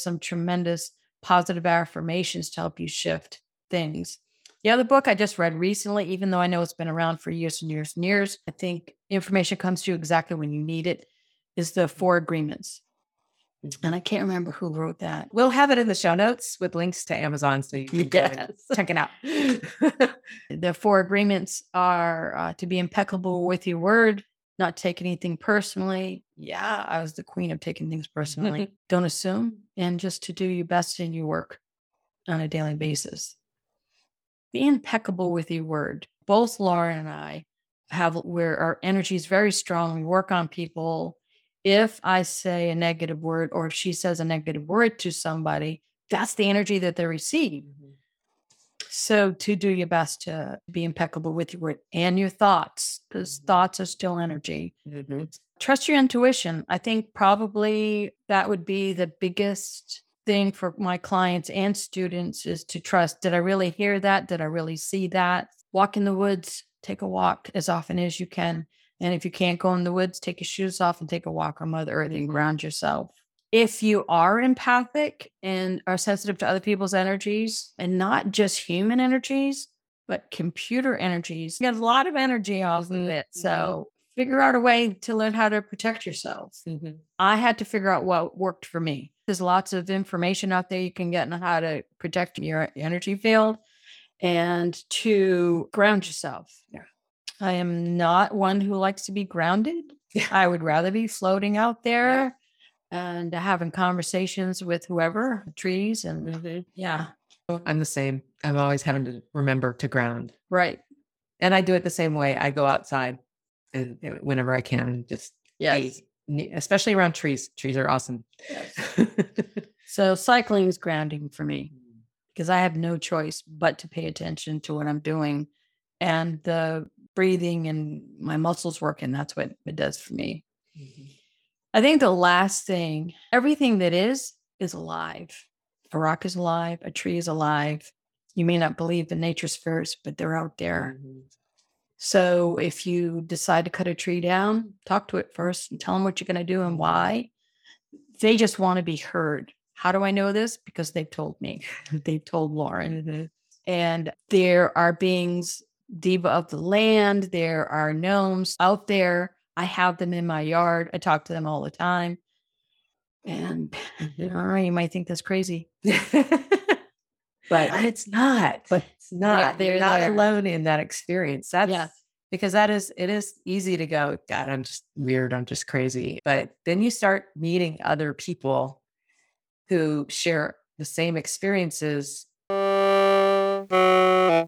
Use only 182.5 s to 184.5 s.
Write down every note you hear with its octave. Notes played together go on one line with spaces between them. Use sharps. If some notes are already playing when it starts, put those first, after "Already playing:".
Already playing: G3
F#3
E3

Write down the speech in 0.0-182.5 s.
some tremendous positive affirmations to help you shift things. The other book I just read recently, even though I know it's been around for years and years and years, I think information comes to you exactly when you need it, is the Four Agreements. And I can't remember who wrote that. We'll have it in the show notes with links to Amazon so you can Yes. check it out. The four agreements are uh, to be impeccable with your word, not take anything personally. Yeah, I was the queen of taking things personally. Don't assume, and just to do your best in your work on a daily basis. Be impeccable with your word. Both Laura and I have where our energy is very strong. We work on people. If I say a negative word or if she says a negative word to somebody, that's the energy that they receive. So to do your best to be impeccable with your word and your thoughts, because Mhm. thoughts are still energy. Mhm. Trust your intuition. I think probably that would be the biggest thing for my clients and students is to trust. Did I really hear that? Did I really see that? Walk in the woods, take a walk as often as you can. And if you can't go in the woods, take your shoes off and take a walk on Mother Earth and mm-hmm. ground yourself. if you are empathic and are sensitive to other people's energies and not just human energies, but computer energies, you get a lot of energy off of it. So mm-hmm. figure out a way to learn how to protect yourself. Mm-hmm. I had to figure out what worked for me. There's lots of information out there you can get on how to protect your energy field and to ground yourself. Yeah. I am not one who likes to be grounded. Yeah. I would rather be floating out there and having conversations with whoever, trees and yeah, I'm the same. I'm always having to remember to ground. right. And I do it the same way. I go outside and uh, whenever I can, just Yes. ne- especially around trees. Trees are awesome. So cycling is grounding for me because I have no choice but to pay attention to what I'm doing and the breathing and my muscles working. That's what it does for me. I think the last thing, everything that is, is alive. A rock is alive, a tree is alive. You may not believe in nature's spirits, but they're out there. So if you decide to cut a tree down, talk to it first and tell them what you're going to do and why. They just want to be heard. How do I know this? Because they've told me. they've told Laurin. Mhm. And there are beings, diva of the land, there are gnomes out there. I have them in my yard. I talk to them all the time. And know, you might think that's crazy, but it's not. but It's not. they're You're not there. alone in that experience. That's Yeah. because that is it is easy to go, God, I'm just weird, I'm just crazy. But then you start meeting other people who share the same experiences